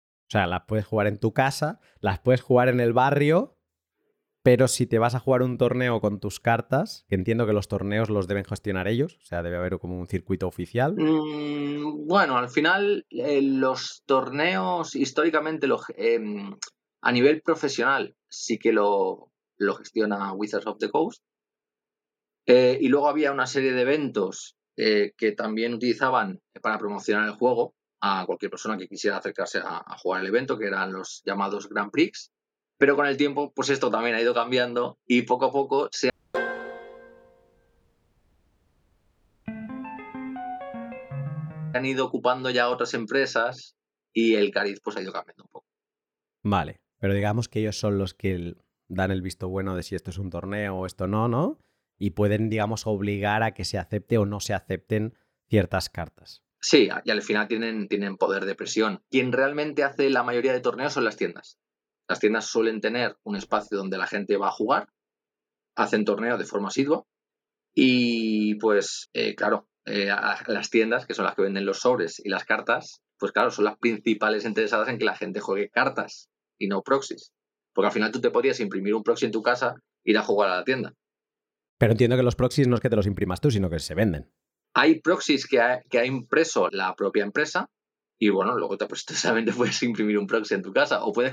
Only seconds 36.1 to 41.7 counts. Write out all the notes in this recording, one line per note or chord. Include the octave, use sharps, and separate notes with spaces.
F#3 A#3 G#4 C5
A3
C4
A5
G#4
C4
F#5
C#5
A#3
C5
C#3
D#3
D#3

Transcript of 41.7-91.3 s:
han ido ocupando ya otras empresas y el cariz pues ha ido cambiando un poco. Vale, pero digamos que ellos son los que dan el visto bueno de si esto es un torneo o esto no, ¿no? Y pueden, digamos, obligar a que se acepte o no se acepten ciertas cartas. Sí, y al final tienen, tienen poder de presión. Quien realmente hace la mayoría de torneos son las tiendas. Las tiendas suelen tener un espacio donde la gente va a jugar, hacen torneo de forma asidua y pues, eh, claro, eh, las tiendas, que son las que venden los sobres y las cartas, pues claro, son las principales interesadas en que la gente juegue cartas y no proxies. Porque al final tú te podías imprimir un proxy en tu casa e ir a jugar a la tienda. Pero entiendo que los proxies no es que te los imprimas tú, sino que se venden. Hay proxies que ha, que ha impreso la propia empresa y bueno, luego te, pues, solamente puedes imprimir un proxy en tu casa o puedes